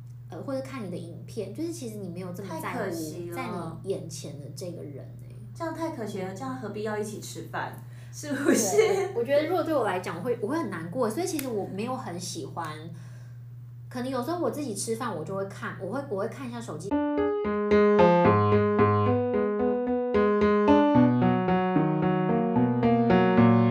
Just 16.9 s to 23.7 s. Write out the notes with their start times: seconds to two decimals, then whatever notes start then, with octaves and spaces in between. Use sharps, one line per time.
16.91 D4
17.18 G#4
17.45 G#3
17.71 G#3
17.99 F3
18.25 G#2
18.52 G#3
18.79 G#2
19.06 B3
19.34 G#3
19.59 B3
19.87 B3
20.14 G#3
20.41 G#3
20.68 D4
20.95 B2
21.22 F#3
21.48 F#3
21.76 D#3
22.02 F#3
22.29 A#3
22.56 B2
22.83 A#3
23.10 F#3
23.37 A#2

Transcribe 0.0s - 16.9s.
呃或者看你的影片，就是其实你没有这么在乎在你眼前的这个人哎、欸，这样太可惜了，这样何必要一起吃饭？是不是？我觉得如果对我来讲，我会我会很难过，所以其实我没有很喜欢。可能有时候我自己吃饭，我就会看，我会我会看一下手机。